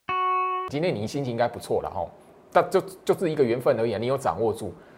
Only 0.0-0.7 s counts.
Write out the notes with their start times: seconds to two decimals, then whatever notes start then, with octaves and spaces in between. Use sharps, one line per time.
0.09 F#4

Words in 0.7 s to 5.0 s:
今天你心情应该不错了哈。但就就是一个缘分而已，你有掌握住，